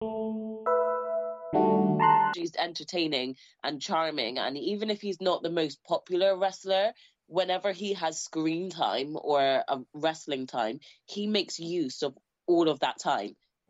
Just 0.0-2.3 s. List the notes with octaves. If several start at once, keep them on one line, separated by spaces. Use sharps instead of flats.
A3
B4 E5
D#3 G3 A3 D4 F#4
A5 A#5 C6 F#6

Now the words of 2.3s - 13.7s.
He's entertaining and charming, and even if he's not the most popular wrestler, whenever he has screen time or a wrestling time, he makes use of all of that time